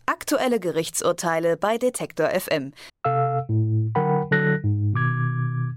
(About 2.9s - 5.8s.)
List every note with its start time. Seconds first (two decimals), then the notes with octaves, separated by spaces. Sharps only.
3.05 C3 A4 F5 E6
3.49 A2
3.95 D3 F#3 A#4 F#5 G5 B5
4.31 D3 F#3 A4 F#6 A#6
4.64 G#2
4.93 B2 D#3 D6 G#6